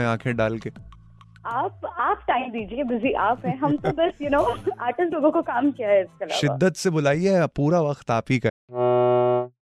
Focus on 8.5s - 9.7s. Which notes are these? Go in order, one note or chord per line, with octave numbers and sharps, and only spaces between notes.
B2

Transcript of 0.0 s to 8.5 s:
आँखें डाल के? आप आप टाइम दीजिए बिज़ी आप हैं। हम तो बस यू नो आर्टिस्ट लोगों को काम किया है इसके शिद्दत से बुलाइए पूरा वक्त आप ही का